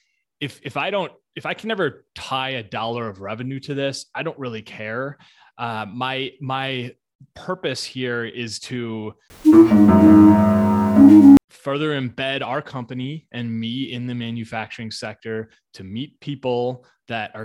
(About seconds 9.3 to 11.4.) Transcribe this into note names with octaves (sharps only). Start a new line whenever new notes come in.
D#4
A#2 E4
G#2
D#4
F#2
D#4
G#2
G#2 C#4
D#4
C#4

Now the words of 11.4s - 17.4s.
further embed our company and me in the manufacturing sector to meet people that are